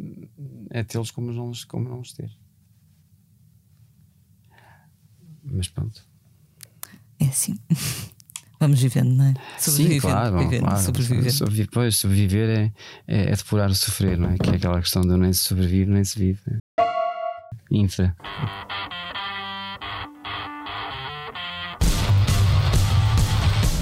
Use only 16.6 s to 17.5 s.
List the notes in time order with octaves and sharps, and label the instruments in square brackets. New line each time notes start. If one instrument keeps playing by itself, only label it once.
[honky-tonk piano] E5 F5 C#6